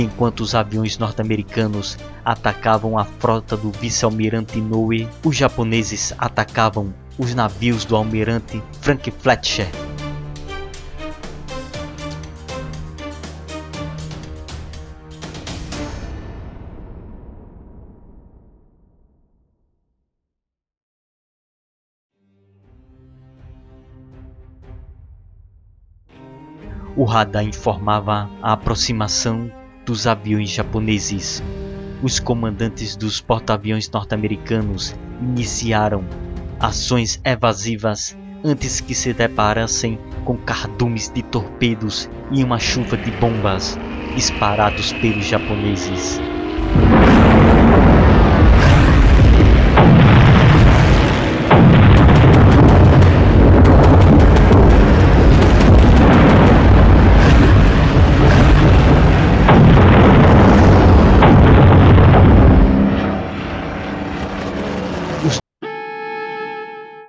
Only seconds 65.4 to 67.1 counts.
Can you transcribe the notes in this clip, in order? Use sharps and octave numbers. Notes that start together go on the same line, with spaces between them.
A4 G#5